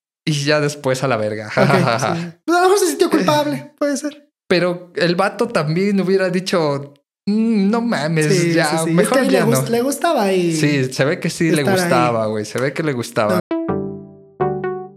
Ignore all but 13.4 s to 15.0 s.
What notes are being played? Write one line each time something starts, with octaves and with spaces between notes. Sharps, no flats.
E4
G1 F#2 D3 G3
D2 D3 G3 F#4
F#4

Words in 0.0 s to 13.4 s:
y ya después a la verga. Ok, sí. Pues a lo mejor se sintió culpable, puede ser. Pero el vato también hubiera dicho, "Mm, no mames, Sí, ya, sí, mejor él ya le, no. gust- le gustaba y. Sí, se ve que sí le gustaba, güey. Se ve que le gustaba.